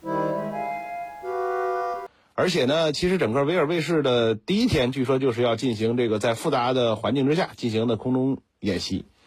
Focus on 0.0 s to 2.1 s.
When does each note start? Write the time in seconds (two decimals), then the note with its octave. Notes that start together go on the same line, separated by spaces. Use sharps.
0.04 D#3 G3 E4 C5
0.35 G#3 E5
0.52 F5 G#5
1.23 F#4 G4 B4 F5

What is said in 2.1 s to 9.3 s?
而且呢，其实整个维尔卫士的第一天，据说就是要进行这个在复杂的环境之下进行的空中演习，